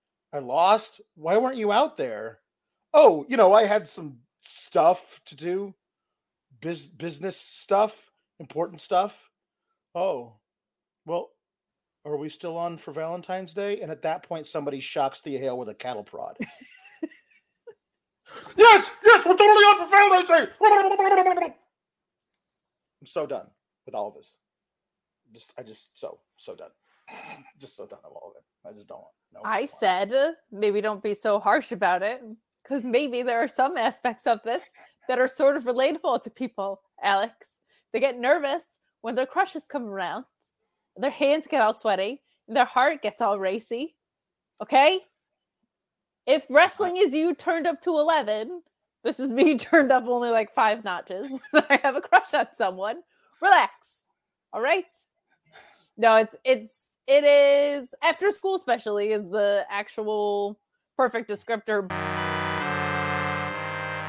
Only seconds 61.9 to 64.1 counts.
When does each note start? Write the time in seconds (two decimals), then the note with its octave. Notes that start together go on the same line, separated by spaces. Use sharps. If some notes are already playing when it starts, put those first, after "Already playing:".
Already playing: F#2 D#3
62.15 B4
62.59 F#2 D3 C5
63.49 G2 D#3